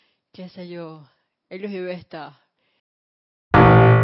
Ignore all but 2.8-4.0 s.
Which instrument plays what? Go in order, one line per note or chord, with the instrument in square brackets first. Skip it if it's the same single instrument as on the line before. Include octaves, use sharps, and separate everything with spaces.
[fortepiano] A1 [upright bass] A#2 D3